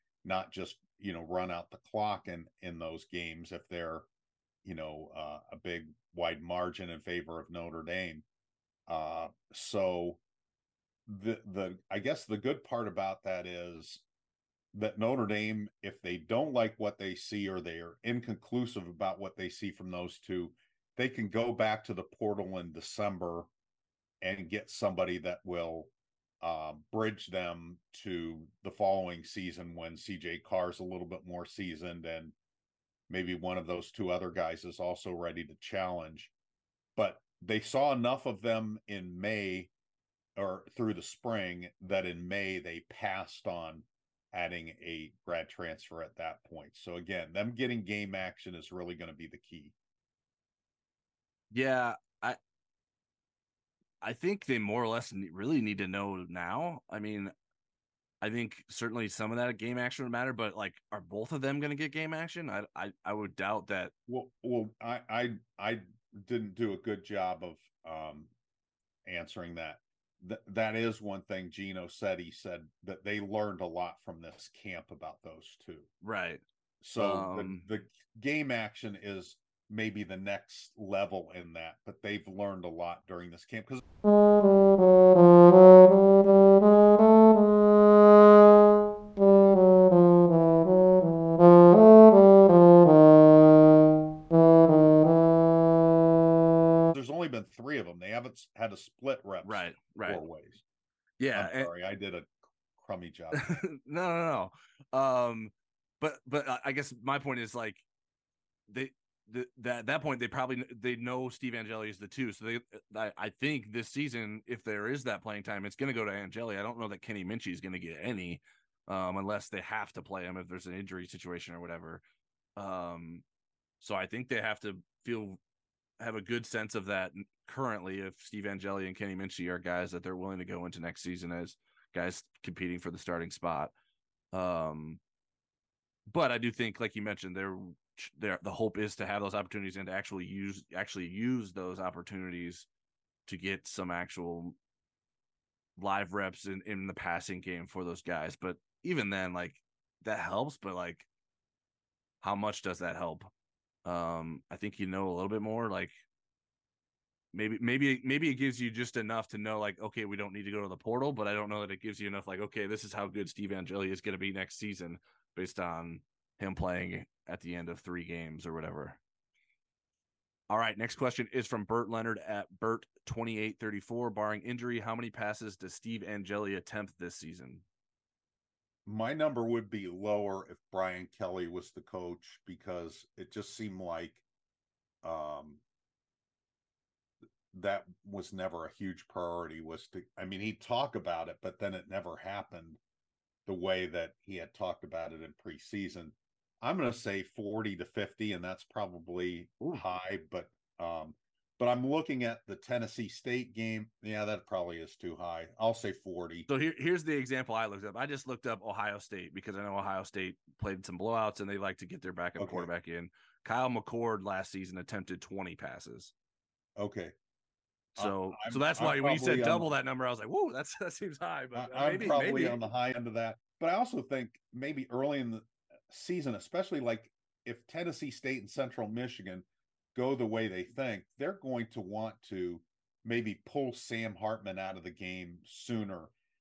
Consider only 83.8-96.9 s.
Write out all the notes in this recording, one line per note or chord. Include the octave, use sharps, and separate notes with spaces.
G#3
G3
F#3
F3
F#3
G3
G3
G#3
A3
G#3
G3
F#3
F3
E3
F#3
E3
F3
A3
G3
F3
D#3
E3
D#3
E3